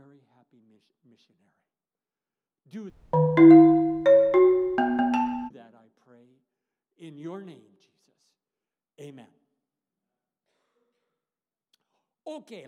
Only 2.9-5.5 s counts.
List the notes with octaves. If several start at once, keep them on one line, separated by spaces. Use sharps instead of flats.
D#3
E4
F5
C#5
F#4
B3
B3
A5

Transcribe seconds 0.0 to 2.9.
very happy missionary. Do